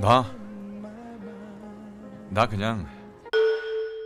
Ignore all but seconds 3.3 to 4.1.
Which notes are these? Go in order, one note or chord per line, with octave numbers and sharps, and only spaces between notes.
A4